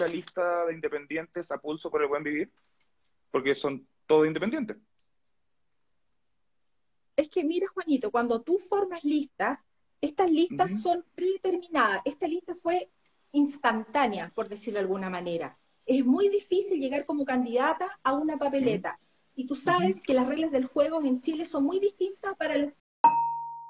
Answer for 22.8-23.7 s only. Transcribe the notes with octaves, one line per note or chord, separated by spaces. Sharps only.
A#5